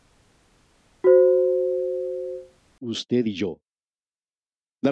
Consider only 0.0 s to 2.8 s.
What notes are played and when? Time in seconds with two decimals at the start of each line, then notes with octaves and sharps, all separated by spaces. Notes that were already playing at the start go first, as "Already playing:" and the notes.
1.04 F#4 C5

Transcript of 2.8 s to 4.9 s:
usted y yo. La